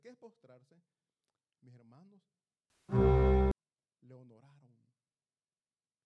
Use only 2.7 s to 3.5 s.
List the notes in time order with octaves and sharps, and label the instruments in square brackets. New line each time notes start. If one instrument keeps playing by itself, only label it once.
[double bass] C2 G3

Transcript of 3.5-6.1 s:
le honoraron.